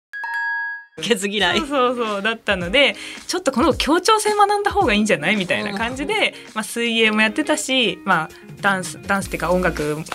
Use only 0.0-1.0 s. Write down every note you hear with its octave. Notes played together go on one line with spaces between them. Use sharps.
G#6
A#5
G#6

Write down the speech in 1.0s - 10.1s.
負けず嫌い。そうそうそうだったのでちょっとこの協調性学んだ方がいいんじゃない？みたいな感じで、まあ、水泳もやってたし、まあ、ダンスダンスっていうか音楽